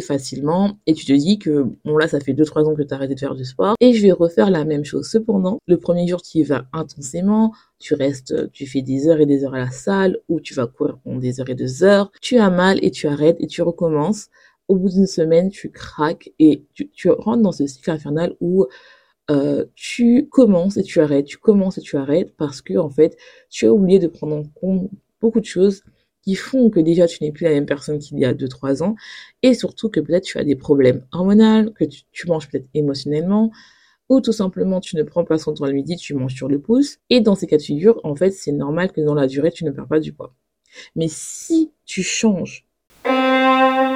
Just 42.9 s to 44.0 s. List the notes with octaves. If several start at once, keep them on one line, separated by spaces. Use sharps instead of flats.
C4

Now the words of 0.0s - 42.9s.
facilement et tu te dis que bon là ça fait 2-3 ans que tu as arrêté de faire du sport et je vais refaire la même chose. Cependant, le premier jour tu y vas intensément, tu restes, tu fais des heures et des heures à la salle ou tu vas courir pendant des heures et des heures, tu as mal et tu arrêtes et tu recommences. Au bout d'une semaine, tu craques et tu, tu rentres dans ce cycle infernal où euh, tu commences et tu arrêtes, tu commences et tu arrêtes parce que en fait, tu as oublié de prendre en compte beaucoup de choses qui font que déjà tu n'es plus la même personne qu'il y a 2-3 ans et surtout que peut-être tu as des problèmes hormonaux, que tu, manges peut-être émotionnellement ou tout simplement tu ne prends pas son temps le midi, tu manges sur le pouce et dans ces cas de figure, en fait, c'est normal que dans la durée, tu ne perds pas du poids. Mais si tu changes